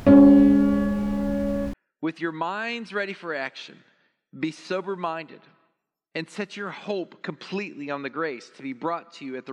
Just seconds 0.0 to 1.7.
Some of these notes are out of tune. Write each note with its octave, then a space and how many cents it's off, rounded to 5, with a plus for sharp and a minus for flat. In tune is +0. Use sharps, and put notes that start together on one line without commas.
G#3 -15 C#4 +25 C#5 -40